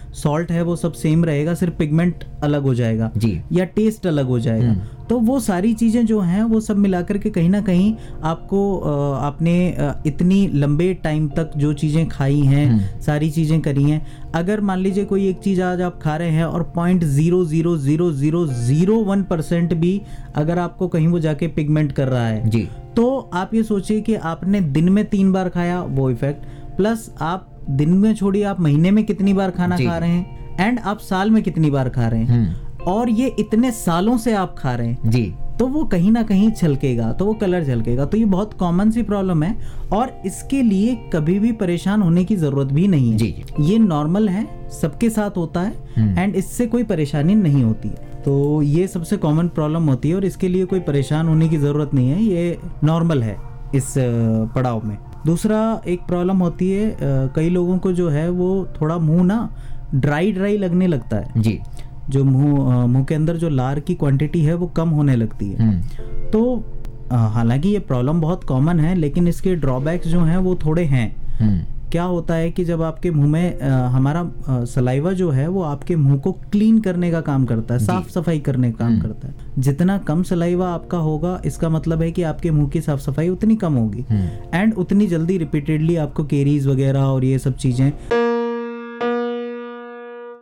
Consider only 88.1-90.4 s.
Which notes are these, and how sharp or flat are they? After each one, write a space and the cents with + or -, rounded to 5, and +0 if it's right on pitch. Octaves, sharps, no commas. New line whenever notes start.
A#3 +15
A#3 +45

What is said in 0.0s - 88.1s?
सॉल्ट है वो सब सेम रहेगा सिर्फ़ पिगमेंट अलग हो जाएगा। जी। या टेस्ट अलग हो जाएगा। हम्म। तो वो सारी चीज़ें जो हैं वो सब मिलाकर के कहीं ना कहीं आपको आपने इतनी लंबे टाइम तक जो चीज़ें खाई हैं हम्म। सारी चीज़ें करी हैं। अगर मान लीजिए कोई एक चीज़ आज आप खा रहे हैं और point zero zero zero zero zero one percent भी अगर आपको कहीं वो जाके पिगमेंट कर रहा है जी। तो आप ये सोचिए कि आपने दिन में तीन बार खाया वो इफ़ेक्ट प्लस आप दिन में छोड़िए आप महीने में कितनी बार खाना खा रहे हैं एंड आप साल में कितनी बार खा रहे हैं। हम्म। और ये इतने सालों से आप खा रहे हैं। जी। तो वो कहीं ना कहीं छलकेगा तो वो कलर झलकेगा तो ये बहुत कॉमन सी प्रॉब्लम है और इसके लिए कभी भी परेशान होने की ज़रूरत भी नहीं है। जी, ये नॉर्मल है सबके साथ होता है हम्म। एंड इससे कोई परेशानी नहीं होती है। तो ये सबसे कॉमन प्रॉब्लम होती है और इसके लिए कोई परेशान होने की ज़रूरत नहीं है ये नॉर्मल है इस पड़ाव में। दूसरा एक प्रॉब्लम होती है कई लोगों को जो है वो थोड़ा मुँह ना ड्राई ड्राई लगने लगता है। जी। जो मुँह मुँह के अंदर जो लार की क्वांटिटी है वो कम होने लगती है। हम्म। तो हालाँकि ये प्रॉब्लम बहुत कॉमन है लेकिन इसके ड्रॉबैक्स जो हैं वो थोड़े हैं। हम्म। क्या होता है कि जब आपके मुँह में अ, हमारा आ, सलाइवा जो है वो आपके मुँह को क्लीन करने का काम करता है साफ़ सफ़ाई करने का काम हम्म। करता है। जितना कम सलाइवा आपका होगा इसका मतलब है कि आपके मुँह की साफ़ सफ़ाई उतनी कम होगी। एंड उतनी जल्दी रिपीटेडली आपको केरीज वगैरह और ये सब चीज़ें